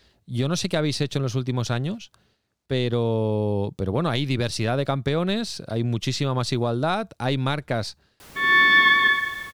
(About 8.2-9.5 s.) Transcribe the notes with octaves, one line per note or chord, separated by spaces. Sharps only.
C#6 A6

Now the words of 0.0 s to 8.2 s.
yo no sé qué habéis hecho en los últimos años, pero, pero bueno, hay diversidad de campeones, hay muchísima más igualdad, hay marcas